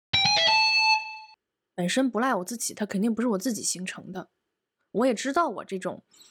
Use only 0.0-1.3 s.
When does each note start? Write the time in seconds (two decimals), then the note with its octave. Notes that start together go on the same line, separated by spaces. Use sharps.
0.14 G5
0.25 G#5
0.36 E5
0.47 A5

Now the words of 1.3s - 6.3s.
本身不赖我自己，它肯定不是我自己形成的。我也知道我这种